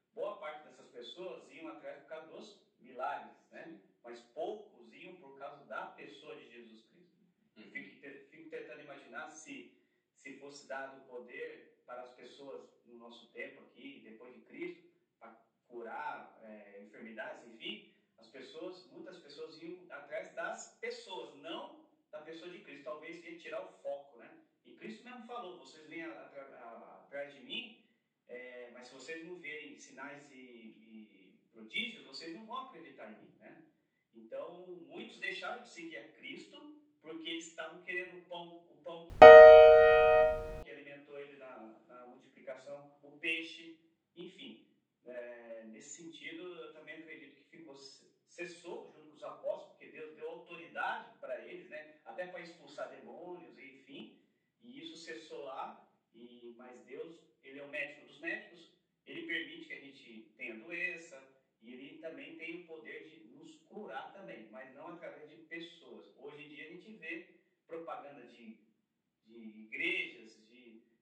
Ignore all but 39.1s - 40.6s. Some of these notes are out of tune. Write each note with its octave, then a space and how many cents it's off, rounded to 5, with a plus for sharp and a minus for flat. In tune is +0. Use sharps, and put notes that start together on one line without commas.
A#4 +0 D#5 +0 F#5 +0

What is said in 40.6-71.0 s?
que alimentou ele na, na multiplicação, o peixe, enfim. É, nesse sentido, eu também acredito que ficou cessou junto com os apóstolos, porque Deus deu autoridade para eles, né? até para expulsar demônios, enfim, e isso cessou lá. E mas Deus, ele é o médico dos médicos, ele permite que a gente tenha doença e ele também tem o poder de nos curar também, mas não através de pessoas. Hoje em dia a gente vê propaganda de, de igrejas, de